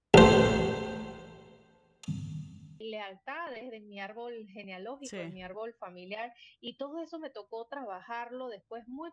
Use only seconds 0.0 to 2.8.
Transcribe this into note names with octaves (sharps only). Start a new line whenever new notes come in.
A1 C5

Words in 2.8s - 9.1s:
lealtades de mi árbol genealógico, de mi árbol familiar, y todo eso me tocó trabajarlo después muy